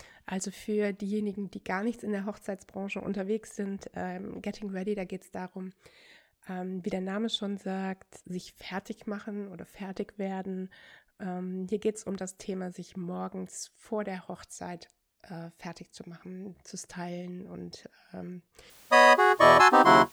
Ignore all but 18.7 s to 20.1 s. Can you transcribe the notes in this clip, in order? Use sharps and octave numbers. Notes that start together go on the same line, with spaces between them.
B3 C#5 D#5 B5 D#6
F#4 G#4
E2 B2 E4 D5 D#5 C#6
F#4 G#5 A5 C6 E6
B3 C4 D#4 G4
D#2 C#3 F#3 E4 F#4 C6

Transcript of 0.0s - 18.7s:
Also für diejenigen, die gar nichts in der Hochzeitsbranche unterwegs sind, ähm, Getting Ready, da geht es darum, ähm, wie der Name schon sagt, sich fertig machen oder fertig werden. Ähm, hier geht es um das Thema, sich morgens vor der Hochzeit äh, fertig zu machen, zu stylen und ähm,